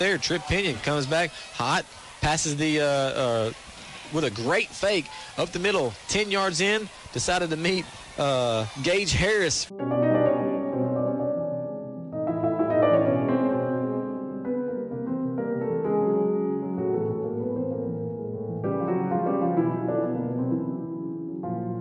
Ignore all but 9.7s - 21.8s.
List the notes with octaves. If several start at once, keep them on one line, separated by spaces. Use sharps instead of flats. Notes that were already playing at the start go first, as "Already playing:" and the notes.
Already playing: G3
B2 C#4 C#5
B2 D4 D5
D#4 D#5
G3 D4 D5
B2 C#4 C#5
G3
G3
B2 C4 C5
B2 C4 C5
D4 D5
G3 C#4 C#5
C3 D4 D5
E3
C3
G#3
C3
E3
A2 D#4 D#5
E3 E4 E5
A2 E4 E5
G3 E4 E5
A2 D#4 D#5
D4 D5
E3 C#4 C#5
B2 C#4 C#5
G#3
C4 C5
G#3
B2 C4 C5
B2
G#3
D3
G3
G3
D3 B3 B4
D3
A#3 A#4
G3
C3 A#3 A#4
E3 C4 C5
C3
G3 A#3 A#4
C3
A3 A4
E3
C#3 G#3 G#4
F#3
F#3
C#3
C#3
F#3
A2 F#3 F#4
E3 A3 A4
A2 A3 A4
G#3 A#3 A#4
A2 B3 B4
E3 C4 C5
A2 A#3 A#4
E3
A2
G#3
A2
E3
C#3 G3 G4
F3
F#3 F#4
C#3
F3 G#3 F4
C#3 G3 G4
F3 F4
B2 E3 E4
F#3
D3 F#3 D4
B2 B3
B2 A#3
B3
C3 F#3 C4
C#3 E3 E4
F#3
F#3
C#3
C#3
F#3
A#2 F3 F4
F#3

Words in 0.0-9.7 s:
there, Trip Pinion comes back hot, passes the uh, uh, with a great fake up the middle, 10 yards in, decided to meet uh, Gage Harris